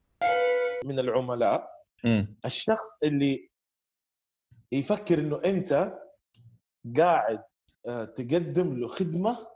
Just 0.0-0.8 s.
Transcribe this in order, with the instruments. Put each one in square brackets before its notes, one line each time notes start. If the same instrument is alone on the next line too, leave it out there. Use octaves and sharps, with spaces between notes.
[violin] B4 C#7 [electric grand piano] F5